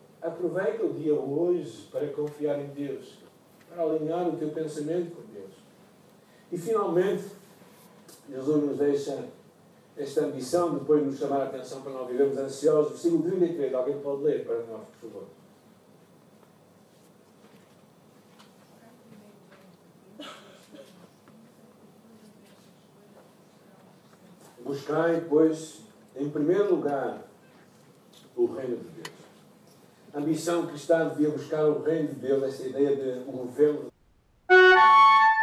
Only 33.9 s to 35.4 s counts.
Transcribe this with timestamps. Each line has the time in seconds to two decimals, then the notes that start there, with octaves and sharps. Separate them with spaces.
34.50 F#4 F#5
34.76 A5 C#6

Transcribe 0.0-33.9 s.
aproveita o dia hoje para confiar em Deus, para alinhar o teu pensamento com Deus. E finalmente, Jesus nos deixa esta ambição, depois de nos chamar a atenção para não vivermos ansiosos. Versículo 33, alguém pode ler para nós, por favor. Buscai, pois, em primeiro lugar, o reino de Deus. A ambição cristã devia buscar o reino de Deus, essa ideia de o governo de